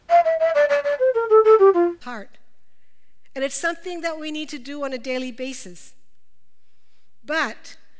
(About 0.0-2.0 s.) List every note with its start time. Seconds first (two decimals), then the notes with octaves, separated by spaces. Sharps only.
0.10 F5
0.25 E5
0.40 E5
0.55 D5
0.69 D5
0.84 D5
0.99 C5
1.14 A#4
1.30 A4
1.44 A4
1.59 G4
1.74 F4